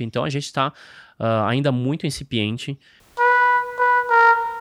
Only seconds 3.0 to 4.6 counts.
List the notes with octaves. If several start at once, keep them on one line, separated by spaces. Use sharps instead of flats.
B4
B4
A#4